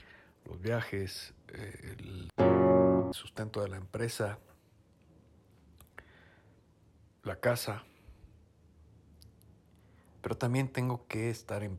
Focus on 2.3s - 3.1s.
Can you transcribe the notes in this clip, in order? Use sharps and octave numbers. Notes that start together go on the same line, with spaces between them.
F#2 A#2 C#3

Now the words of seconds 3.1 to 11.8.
sustento de la empresa, la casa. Pero también tengo que estar en